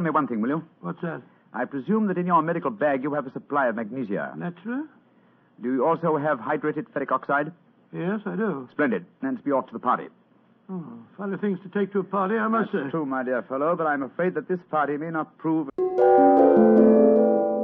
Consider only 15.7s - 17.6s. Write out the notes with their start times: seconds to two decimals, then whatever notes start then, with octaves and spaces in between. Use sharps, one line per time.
15.78 F#4
15.98 B4 D5 G5
16.18 C#4
16.37 F4 A4 C5 F5
16.56 A3
16.76 C4 E4 A4 D5
16.96 G#4
17.16 B4 D5 G5
17.37 A3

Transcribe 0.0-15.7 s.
me one thing, will you? What's that? I presume that in your medical bag you have a supply of magnesia. Naturally. Do you also have hydrated ferric oxide? Yes, I do. Splendid. Let's be off to the party. Oh, funny things to take to a party, I must That's say. true, my dear fellow, but I'm afraid that this party may not prove